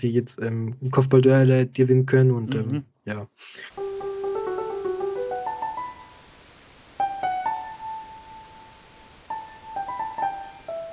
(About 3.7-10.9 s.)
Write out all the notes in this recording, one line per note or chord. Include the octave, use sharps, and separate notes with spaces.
G4
G4
G4
A4
F#4
A4
G4
F#4
G4
B4
F#5
A5
A5
B5
G5
F#5
A5
A5
G5
B5
A5
A5
G5
E5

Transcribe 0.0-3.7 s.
sie jetzt ähm, Kopfballduelle gewinnen können. Und Mhm. ähm, ja.